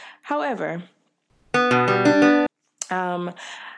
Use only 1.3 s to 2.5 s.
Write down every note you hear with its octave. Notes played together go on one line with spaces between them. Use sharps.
B3
B2
G3
D4
B3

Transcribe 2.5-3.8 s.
um,